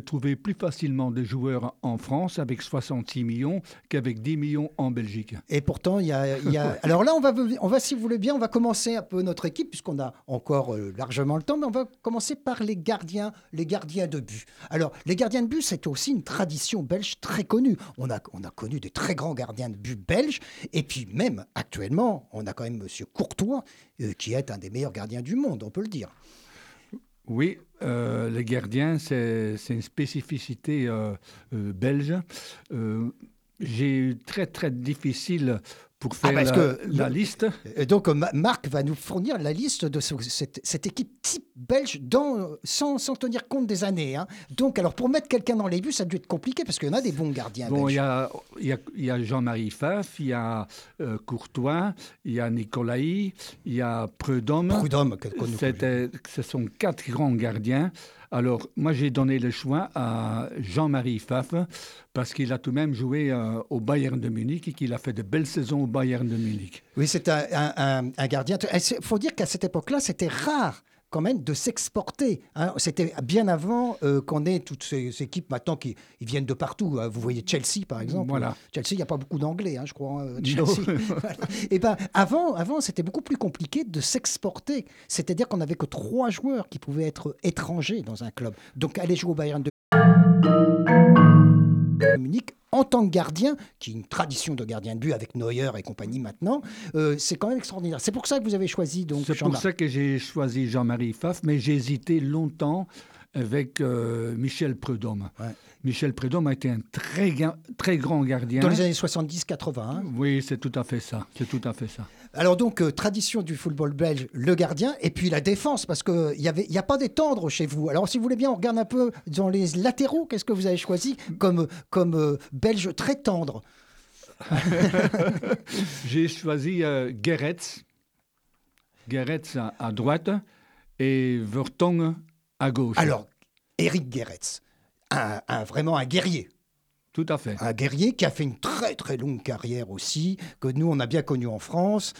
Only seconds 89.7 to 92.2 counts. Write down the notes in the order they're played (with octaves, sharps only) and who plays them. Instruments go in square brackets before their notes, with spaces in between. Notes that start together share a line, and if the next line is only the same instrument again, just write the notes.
[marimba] A#2 E3 F3 G3 A4 F6
D#4 E4 A#4 D#5
E3 F3 A#3 B4
A2 D#3 D#4
A4 A#4 C#5 G#6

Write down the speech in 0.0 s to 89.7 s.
trouver plus facilement des joueurs en France avec 66 millions qu'avec 10 millions en Belgique. Et pourtant, il y a. Alors là, on va, on va, si vous voulez bien, on va commencer un peu notre équipe, puisqu'on a encore euh, largement le temps, mais on va commencer par les gardiens, les gardiens de but. Alors, les gardiens de but, c'est aussi une tradition belge très connue. On a, on a connu des très grands gardiens de but belges, et puis même actuellement, on a quand même Monsieur Courtois, euh, qui est un des meilleurs gardiens du monde, on peut le dire. Oui, euh, les gardiens, c'est une spécificité euh, belge. J'ai eu très très difficile pour ah, faire la, liste. donc Marc va nous fournir la liste de cette, équipe type belge dans, sans, sans, tenir compte des années. Hein. Donc alors pour mettre quelqu'un dans les buts, ça a dû être compliqué parce qu'il y en a des bons gardiens. Bon, il y a, y a Jean-Marie Pfaff, il y a euh, Courtois, il y a Nicolai, il y a Prudhomme. Prudhomme, ce sont quatre grands gardiens. Alors, moi, j'ai donné le choix à Jean-Marie Pfaff parce qu'il a tout de même joué euh, au Bayern de Munich et qu'il a fait de belles saisons au Bayern de Munich. Oui, c'est un, un, gardien. Il faut dire qu'à cette époque-là, c'était rare quand même de s'exporter. Hein. C'était bien avant euh, qu'on ait toutes ces, équipes maintenant qui ils viennent de partout. Hein. Vous voyez Chelsea par exemple. Voilà. Chelsea, il n'y a pas beaucoup d'anglais, hein, je crois. Chelsea. Et ben avant, avant c'était beaucoup plus compliqué de s'exporter. C'est-à-dire qu'on n'avait que trois joueurs qui pouvaient être étrangers dans un club. Donc aller jouer au Bayern de